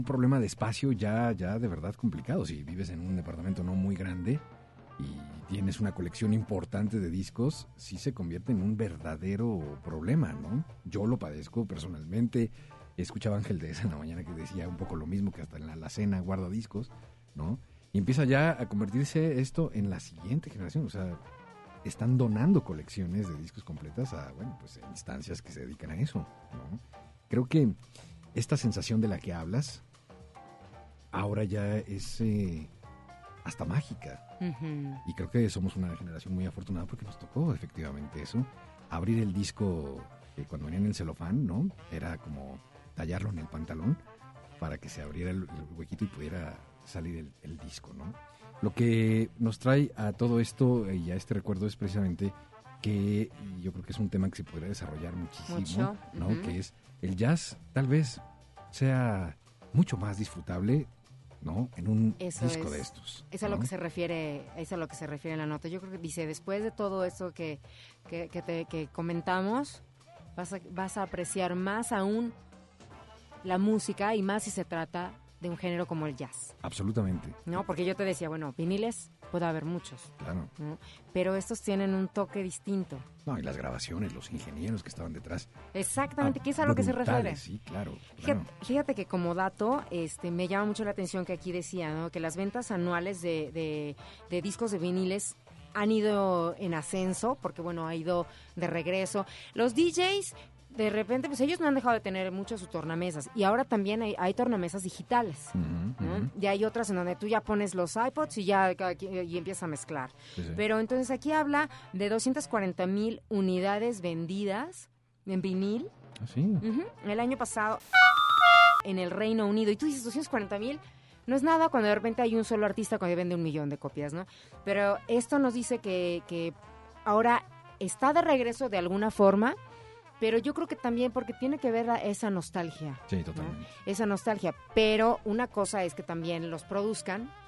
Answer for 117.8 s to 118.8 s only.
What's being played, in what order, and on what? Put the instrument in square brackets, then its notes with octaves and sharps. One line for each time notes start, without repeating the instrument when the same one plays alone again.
[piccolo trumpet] F#5 [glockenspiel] F6
[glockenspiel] D6
D#6
D#6
E6
D#6
[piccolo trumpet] F5 [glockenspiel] D6
[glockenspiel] D#6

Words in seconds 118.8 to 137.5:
en el Reino Unido. Y tú dices 240 mil. No es nada cuando de repente hay un solo artista que vende un millón de copias, ¿no? Pero esto nos dice que, que ahora está de regreso de alguna forma, pero yo creo que también porque tiene que ver esa nostalgia. Sí, ¿no? totalmente. Esa nostalgia. Pero una cosa es que también los produzcan